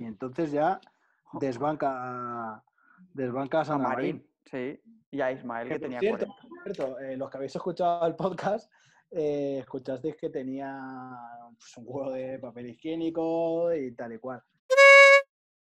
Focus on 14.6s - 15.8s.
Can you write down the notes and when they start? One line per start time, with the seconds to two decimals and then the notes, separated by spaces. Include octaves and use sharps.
14.70 C5
14.76 C#5